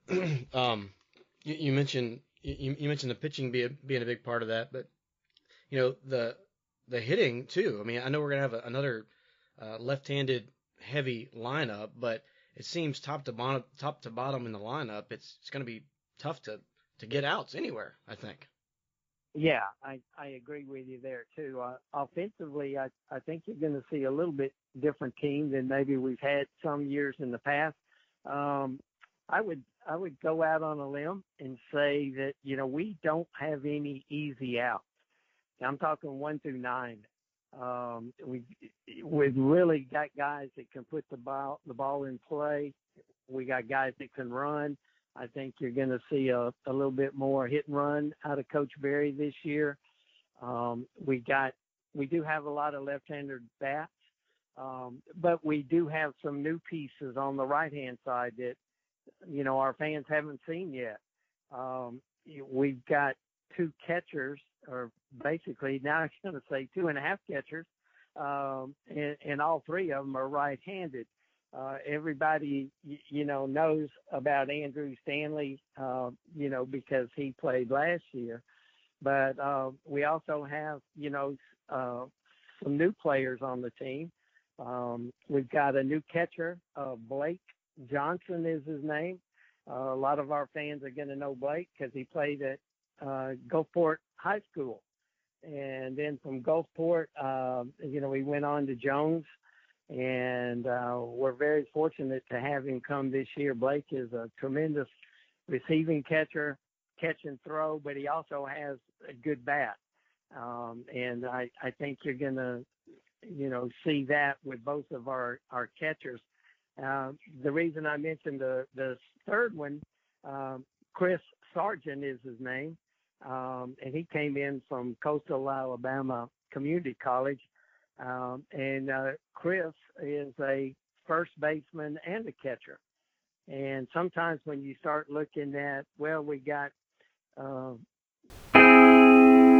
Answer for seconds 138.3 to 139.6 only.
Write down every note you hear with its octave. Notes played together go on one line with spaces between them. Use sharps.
C4 E4 G#4